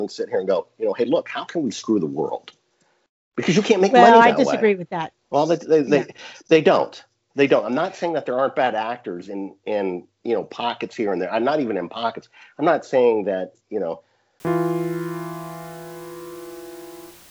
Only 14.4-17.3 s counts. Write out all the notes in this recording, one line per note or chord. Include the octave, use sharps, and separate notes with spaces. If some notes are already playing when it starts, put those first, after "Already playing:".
E3 F4